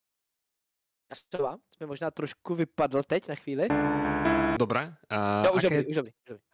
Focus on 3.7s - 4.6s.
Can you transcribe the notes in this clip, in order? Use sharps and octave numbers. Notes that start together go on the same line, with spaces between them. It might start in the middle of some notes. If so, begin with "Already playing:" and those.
Already playing: C#2 D3 D4
C#2
C#2
C#2 E4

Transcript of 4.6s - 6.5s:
Dobré. Uh, no, už aké, dobrý, už dobrý, už dobrý.